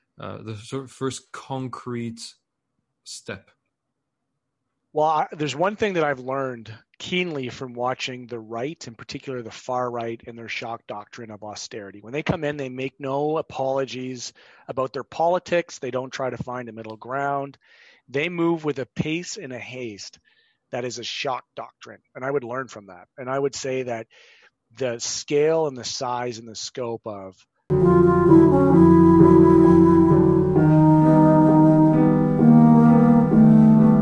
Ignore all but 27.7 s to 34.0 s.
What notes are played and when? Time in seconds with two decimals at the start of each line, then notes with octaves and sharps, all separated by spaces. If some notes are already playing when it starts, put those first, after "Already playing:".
Already playing: F2 D3 F#3
27.81 F2 F4
28.04 F4
28.27 D3 F#3 E4
28.50 C#4
28.72 F2 E4
29.19 D3 F#3
29.64 F2
30.10 D3 F#3
30.56 D#3 D#4
31.02 G3 B3
31.48 D#3
31.93 G3 B3
32.39 D#3 A#3
32.85 G3 B3
33.31 D#3 A3
33.77 G3 B3